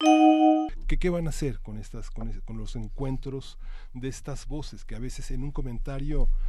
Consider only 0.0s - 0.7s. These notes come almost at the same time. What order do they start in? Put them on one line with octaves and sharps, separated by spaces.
D#4 D#5 F#5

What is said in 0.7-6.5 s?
¿Qué, qué van a hacer con estas, con, los encuentros de estas voces que a veces en un comentario,